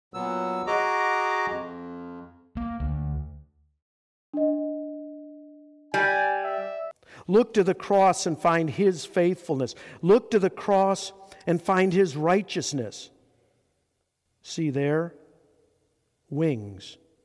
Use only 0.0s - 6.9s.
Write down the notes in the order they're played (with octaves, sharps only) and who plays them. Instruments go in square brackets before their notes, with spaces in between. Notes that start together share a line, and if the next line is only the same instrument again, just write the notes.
[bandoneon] A#2 F#3 B3 E6
F#4 G#4 D#5 A#5 D6
F2
[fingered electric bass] A#3
D2
[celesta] D4 D#5
[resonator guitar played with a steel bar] G3 [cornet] G#5
[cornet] E5